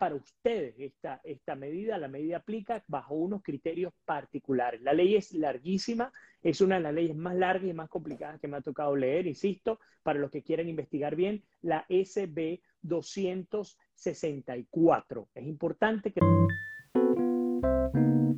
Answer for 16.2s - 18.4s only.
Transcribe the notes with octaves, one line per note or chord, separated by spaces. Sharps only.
G2 E3 F3 E4 C#5 C6
A6
B3 C4 F#4 A4 B4
B3 F4
C2 C4 C5 E5
C#3 A#3 B3 D#4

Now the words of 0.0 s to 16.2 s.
para ustedes esta, esta medida. La medida aplica bajo unos criterios particulares. La ley es larguísima, es una de las leyes más largas y más complicadas que me ha tocado leer, insisto, para los que quieren investigar bien, la SB 264. Es importante que